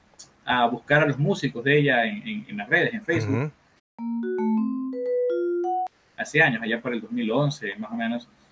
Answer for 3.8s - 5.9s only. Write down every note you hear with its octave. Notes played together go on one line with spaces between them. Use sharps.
A#3
F#4
A3
C4
B4
B4
F4
F#5